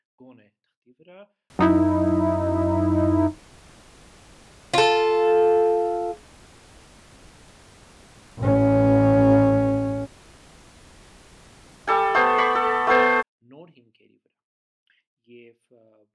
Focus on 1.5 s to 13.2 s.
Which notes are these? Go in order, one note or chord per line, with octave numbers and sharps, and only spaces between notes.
F#2 D#4 E4
F4 A4
A1 C#4
G3 A4 G#5
A3 B3 C5
D5 B5 C#6
A4
A3 B3 C5